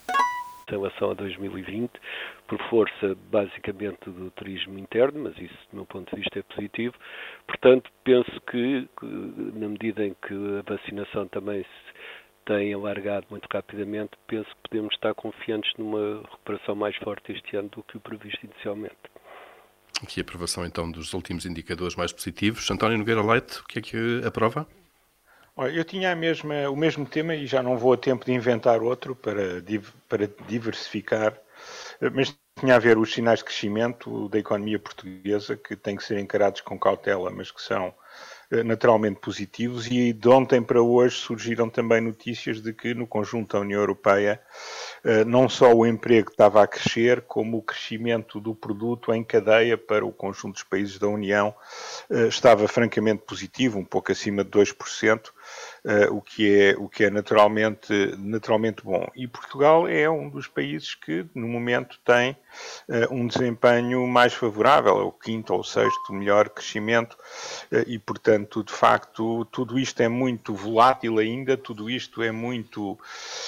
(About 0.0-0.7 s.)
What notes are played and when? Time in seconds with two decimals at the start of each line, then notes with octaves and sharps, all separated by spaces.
0.09 F#5
0.14 C#5
0.19 B5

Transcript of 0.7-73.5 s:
em relação a 2020, por força basicamente do turismo interno, mas isso, do meu ponto de vista, é positivo. Portanto, penso que, que na medida em que a vacinação também se tem alargado muito rapidamente, penso que podemos estar confiantes numa recuperação mais forte este ano do que o previsto inicialmente. Aqui a aprovação então dos últimos indicadores mais positivos. António Nogueira Leite, o que é que aprova? Olha, eu tinha mesma, o mesmo tema e já não vou a tempo de inventar outro para, para diversificar, mas tinha a ver os sinais de crescimento da economia portuguesa que têm que ser encarados com cautela, mas que são naturalmente positivos e de ontem para hoje surgiram também notícias de que no conjunto da União Europeia eh, não só o emprego estava a crescer, como o crescimento do produto em cadeia para o conjunto dos países da União eh, estava francamente positivo, um pouco acima de 2%, o que é, o que é naturalmente, naturalmente bom. E Portugal é um dos países que, no momento, tem um desempenho mais favorável, é o quinto ou sexto melhor crescimento, e, portanto, de facto, tudo isto é muito volátil ainda, tudo isto é muito,